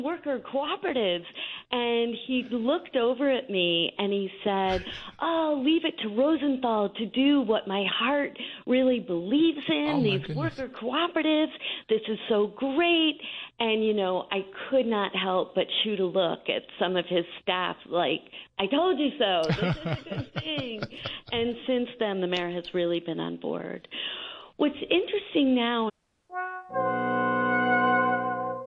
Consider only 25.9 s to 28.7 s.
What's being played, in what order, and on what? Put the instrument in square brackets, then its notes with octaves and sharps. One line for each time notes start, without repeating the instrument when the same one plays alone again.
[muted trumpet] F#4
[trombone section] B1 B3 C5 [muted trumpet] F#5